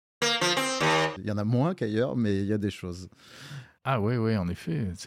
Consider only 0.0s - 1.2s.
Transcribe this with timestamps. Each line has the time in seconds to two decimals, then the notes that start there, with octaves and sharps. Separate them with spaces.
0.22 A#3
0.41 F3
0.57 C4
0.80 D#2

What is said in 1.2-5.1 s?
Il y en a moins qu'ailleurs, mais il y a des choses. Ah ouais, ouais, en effet.